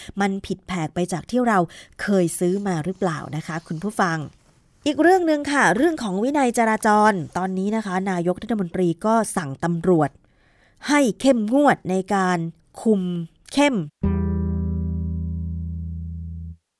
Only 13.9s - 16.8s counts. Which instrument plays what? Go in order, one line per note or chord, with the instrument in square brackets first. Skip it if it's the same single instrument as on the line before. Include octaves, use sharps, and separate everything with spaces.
[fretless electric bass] E2 G3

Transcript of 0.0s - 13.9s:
มันผิดแผกไปจากที่เราเคยซื้อมาหรือเปล่านะคะ คุณผู้ฟังอีกเรื่องหนึ่งค่ะ เรื่องของวินัยจราจร ตอนนี้นะคะ นายกรัฐมนตรีก็สั่งตำรวจให้เข้มงวดในการคุมเข้ม